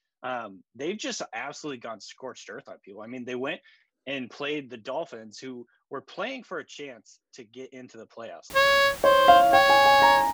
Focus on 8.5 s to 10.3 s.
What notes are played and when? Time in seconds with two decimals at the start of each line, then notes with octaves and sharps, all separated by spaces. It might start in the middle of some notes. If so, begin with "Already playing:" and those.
8.55 C#5
9.04 C5 C#5
9.28 F5
9.53 C#5 G5
9.70 G#5
9.86 G#5
10.02 A#5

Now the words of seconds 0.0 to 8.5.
um, they've just absolutely gone scorched earth on people. I mean, they went and played the Dolphins, who were playing for a chance to get into the playoffs.